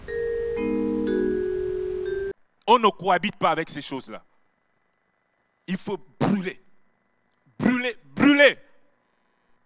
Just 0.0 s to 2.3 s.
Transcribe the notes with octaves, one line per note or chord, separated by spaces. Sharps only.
G#4 A#4
G#3 B3 D#4
F#4 G#4
G4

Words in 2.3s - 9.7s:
On ne cohabite pas avec ces choses-là. Il faut brûler, brûler, brûler.